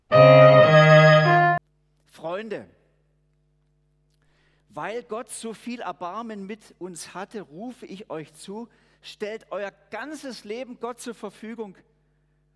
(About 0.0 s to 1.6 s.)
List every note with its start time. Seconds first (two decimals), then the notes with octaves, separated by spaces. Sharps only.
0.12 C#3 C4 D#5
0.61 D#3 G#6
1.26 F4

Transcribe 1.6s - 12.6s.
Freunde, weil Gott so viel Erbarmen mit uns hatte, rufe ich euch zu, stellt euer ganzes Leben Gott zur Verfügung.